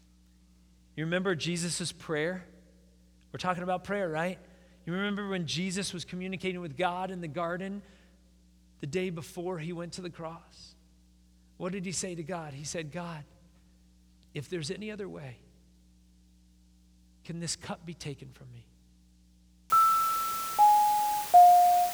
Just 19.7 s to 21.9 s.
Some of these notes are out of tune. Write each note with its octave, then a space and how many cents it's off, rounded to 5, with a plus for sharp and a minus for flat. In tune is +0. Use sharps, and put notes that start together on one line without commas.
E6 +10
G#5 +10
F5 +30